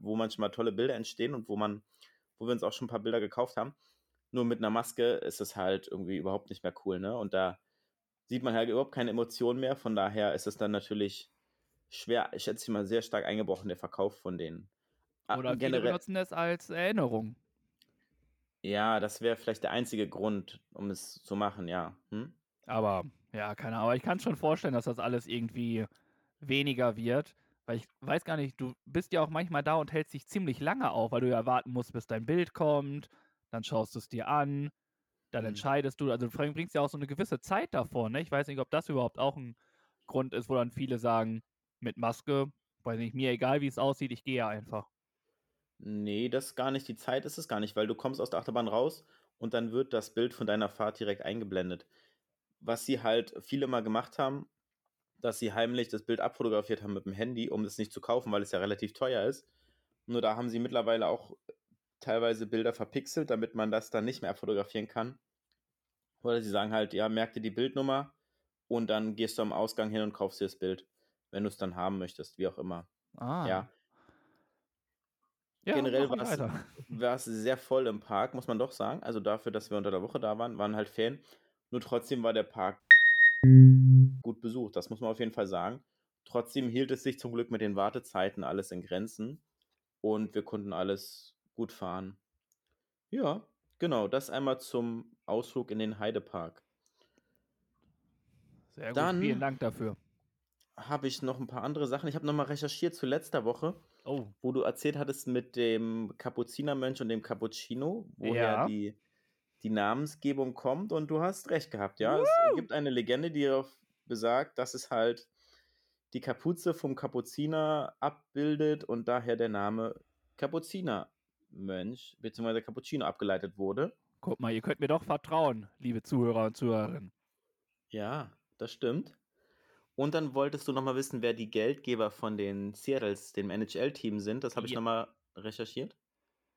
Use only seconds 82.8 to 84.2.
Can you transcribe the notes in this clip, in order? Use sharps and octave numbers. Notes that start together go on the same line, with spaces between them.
A#6
C3